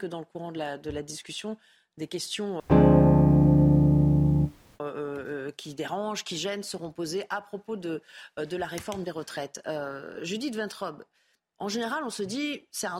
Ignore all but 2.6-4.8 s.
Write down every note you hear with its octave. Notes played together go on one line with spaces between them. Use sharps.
D2 D3 F3 G#3 C4 D4